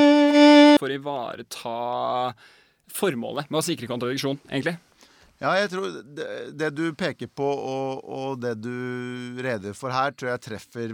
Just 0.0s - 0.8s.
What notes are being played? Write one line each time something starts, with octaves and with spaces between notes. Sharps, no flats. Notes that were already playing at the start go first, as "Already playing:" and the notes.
Already playing: D4
D4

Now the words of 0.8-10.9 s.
for å ivareta formålet med å sikre kontradiksjon, egentlig? Ja, jeg tror det, det du peker på og, og det du redegjør for her, tror jeg treffer